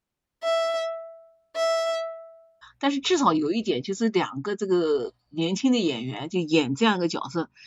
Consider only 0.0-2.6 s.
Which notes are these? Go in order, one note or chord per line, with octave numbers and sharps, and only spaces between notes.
E5
E5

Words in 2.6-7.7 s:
但是至少有一点，就是两个这个年轻的演员就演这样一个角色，